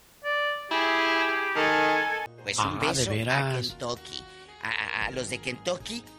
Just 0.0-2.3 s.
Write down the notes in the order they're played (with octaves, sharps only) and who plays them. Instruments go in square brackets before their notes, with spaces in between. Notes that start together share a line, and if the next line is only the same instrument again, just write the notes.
[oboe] D5
[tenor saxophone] E4 [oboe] G4 [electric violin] G#4
[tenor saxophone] D#3 [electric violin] A4 G#5